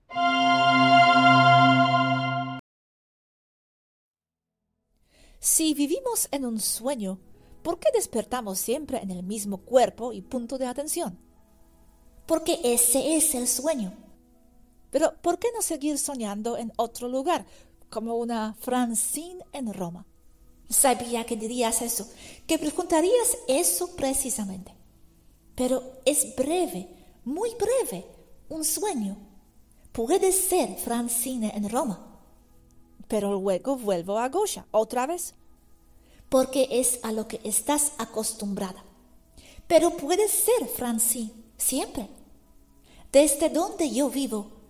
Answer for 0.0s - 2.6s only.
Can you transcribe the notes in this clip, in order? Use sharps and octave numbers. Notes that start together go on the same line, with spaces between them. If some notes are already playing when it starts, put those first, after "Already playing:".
C3 F5 C6 F6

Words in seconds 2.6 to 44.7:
Si vivimos en un sueño, ¿por qué despertamos siempre en el mismo cuerpo y punto de atención? Porque ese es el sueño. Pero ¿por qué no seguir soñando en otro lugar, como una Francine en Roma? Sabía que dirías eso, que preguntarías eso precisamente. Pero es breve, muy breve, un sueño. Puede ser Francine en Roma pero luego vuelvo a Gosha otra vez, porque es a lo que estás acostumbrada. Pero puede ser, Francine, siempre. Desde donde yo vivo,